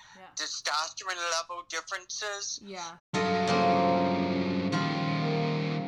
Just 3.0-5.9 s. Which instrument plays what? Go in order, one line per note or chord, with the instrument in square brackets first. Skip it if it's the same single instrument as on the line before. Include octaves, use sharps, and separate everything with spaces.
[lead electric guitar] G2 F#3 [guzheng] F4 A4 D#5
[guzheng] C#3 A#3 C4 [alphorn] F3
[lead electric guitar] D#3 G3 [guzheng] F3 F4 B5
[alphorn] A#3